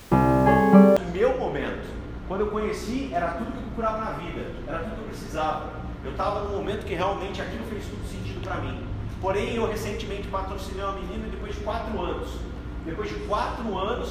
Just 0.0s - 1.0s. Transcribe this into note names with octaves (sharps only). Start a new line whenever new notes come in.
C2
G#4 A4 C#5
G3 D5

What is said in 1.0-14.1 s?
no meu momento. Quando eu conheci, era tudo que eu procurava na vida, era tudo que eu precisava. Eu estava num momento que realmente aquilo fez tudo sentido para mim. Porém, eu recentemente patrocinei uma menina depois de quatro anos. Depois de quatro anos